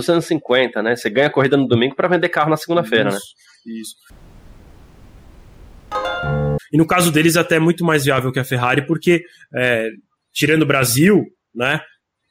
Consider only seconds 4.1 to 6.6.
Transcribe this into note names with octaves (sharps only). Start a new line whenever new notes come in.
G#4 C5
F5
D2